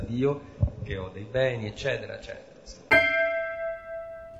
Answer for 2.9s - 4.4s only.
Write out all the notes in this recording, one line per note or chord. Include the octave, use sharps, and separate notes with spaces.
E5 G6 C7 D7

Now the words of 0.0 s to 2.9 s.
Dio, che ho dei beni, eccetera, eccetera.